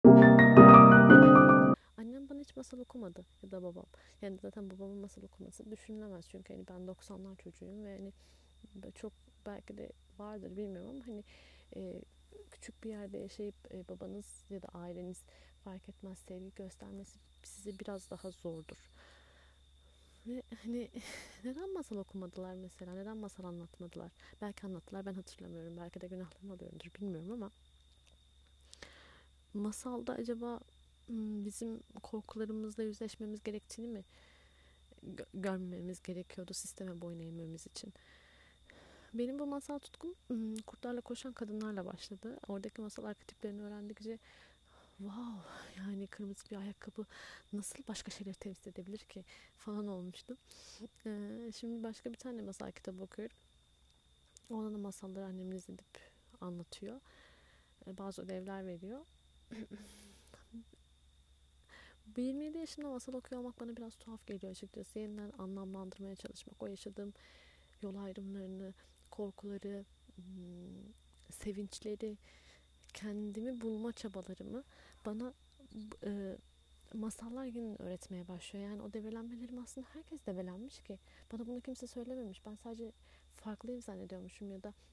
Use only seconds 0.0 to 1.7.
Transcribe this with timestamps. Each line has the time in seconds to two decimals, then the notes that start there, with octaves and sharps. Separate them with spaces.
0.04 C3 G3 A#3
0.22 A6
0.39 A#6
0.56 C3 G3 A#3 D#6
0.69 D#6
0.74 D6
0.91 F#6
1.09 D3 G3 C4 F#6
1.22 D#6
1.35 D6
1.49 D6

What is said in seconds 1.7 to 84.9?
Annem bana hiç masal okumadı ya da babam. Yani zaten babamın masal okuması düşünülemez çünkü hani ben 90'lar çocuğuyum ve hani çok belki de vardır bilmiyorum ama hani e, küçük bir yerde yaşayıp e, babanız ya da aileniz fark etmez sevgi göstermesi size biraz daha zordur. Ve hani neden masal okumadılar mesela? Neden masal anlatmadılar? Belki anlattılar ben hatırlamıyorum. Belki de günahlarını alıyorumdur bilmiyorum ama masalda acaba bizim korkularımızla yüzleşmemiz gerektiğini mi görmemiz gerekiyordu sisteme boyun eğmemiz için? Benim bu masal tutkum kurtlarla koşan kadınlarla başladı. Oradaki masal arketiplerini öğrendikçe wow yani kırmızı bir ayakkabı nasıl başka şeyleri temsil edebilir ki falan olmuştum. Şimdi başka bir tane masal kitabı okuyorum. Ona da masalları annemiz edip anlatıyor. Bazı ödevler veriyor. 27 yaşında masal okuyor olmak bana biraz tuhaf geliyor açıkçası. Yeniden anlamlandırmaya çalışmak, o yaşadığım yol ayrımlarını, korkuları, hmm, sevinçleri, kendimi bulma çabalarımı bana e, masallar yine öğretmeye başlıyor. Yani o develenmelerim aslında herkes develenmiş ki. Bana bunu kimse söylememiş. Ben sadece farklıyım zannediyormuşum ya da